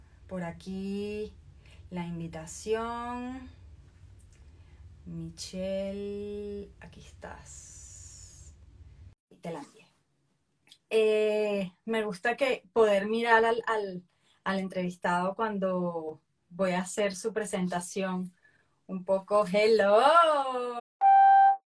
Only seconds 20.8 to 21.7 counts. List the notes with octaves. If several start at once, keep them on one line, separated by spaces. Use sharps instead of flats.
G5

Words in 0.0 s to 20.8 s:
por aquí la invitación. Michelle, aquí estás. Te la envío. Eh, me gusta que poder mirar al, al, entrevistado cuando voy a hacer su presentación un poco. Hello.